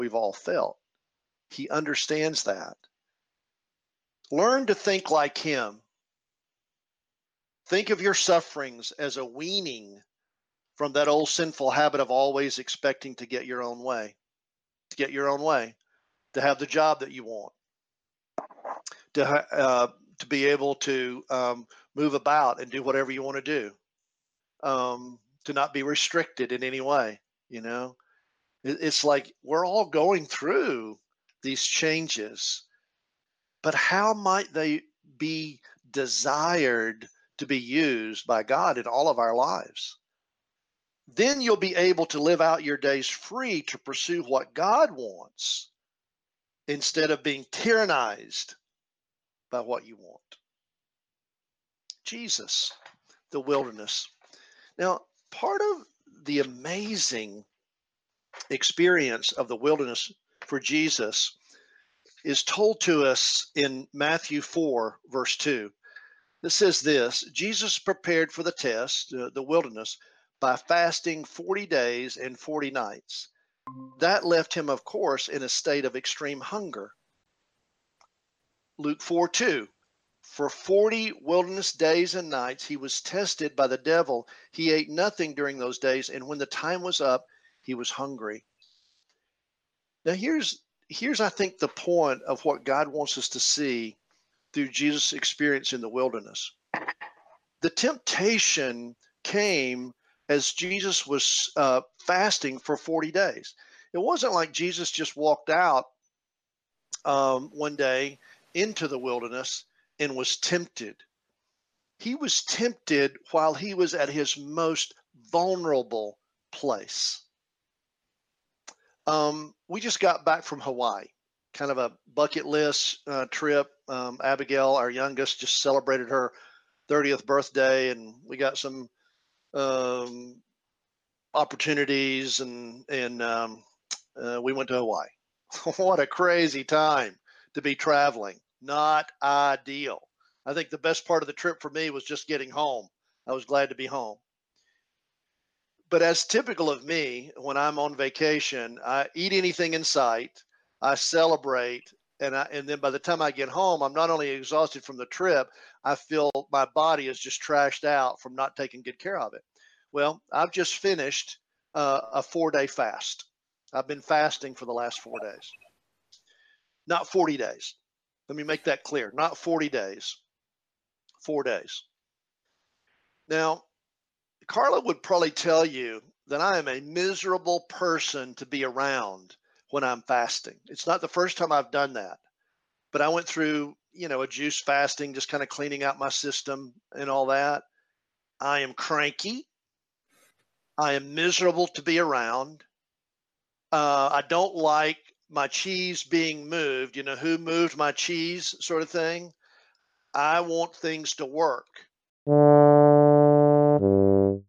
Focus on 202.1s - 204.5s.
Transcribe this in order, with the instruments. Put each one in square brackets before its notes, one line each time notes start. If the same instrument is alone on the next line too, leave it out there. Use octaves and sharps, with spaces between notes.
[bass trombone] D3
G2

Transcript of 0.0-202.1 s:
we've all felt. He understands that. Learn to think like him. Think of your sufferings as a weaning from that old sinful habit of always expecting to get your own way, to get your own way, to have the job that you want, to uh, to be able to um, move about and do whatever you want to do, um, to not be restricted in any way. You know, it's like we're all going through these changes but how might they be desired to be used by God in all of our lives? Then you'll be able to live out your days free to pursue what God wants instead of being tyrannized by what you want. Jesus, the wilderness. Now, part of the amazing experience of the wilderness for Jesus is told to us in Matthew 4, verse 2. It says this Jesus prepared for the test, uh, the wilderness, by fasting 40 days and 40 nights. That left him, of course, in a state of extreme hunger. Luke 4 2. For 40 wilderness days and nights he was tested by the devil. He ate nothing during those days, and when the time was up, he was hungry. Now, here's here's, I think, the point of what God wants us to see through Jesus' experience in the wilderness. The temptation came as Jesus was uh, fasting for 40 days. It wasn't like Jesus just walked out um, one day into the wilderness and was tempted. He was tempted while he was at his most vulnerable place. Um, we just got back from Hawaii, kind of a bucket list uh, trip. Um, Abigail, our youngest, just celebrated her 30th birthday, and we got some um, opportunities, and and um, uh, we went to Hawaii. what a crazy time to be traveling! Not ideal. I think the best part of the trip for me was just getting home. I was glad to be home but as typical of me, when I'm on vacation, I eat anything in sight, I celebrate, and I, and then by the time I get home, I'm not only exhausted from the trip, I feel my body is just trashed out from not taking good care of it. Well, I've just finished uh, a four day fast. I've been fasting for the last four days, not 40 days. Let me make that clear. Not 40 days, four days. Now, Carla would probably tell you that I am a miserable person to be around when I'm fasting. It's not the first time I've done that, but I went through, you know, a juice fasting, just kind of cleaning out my system and all that. I am cranky. I am miserable to be around. Uh, I don't like my cheese being moved. You know, who moved my cheese, sort of thing. I want things to work.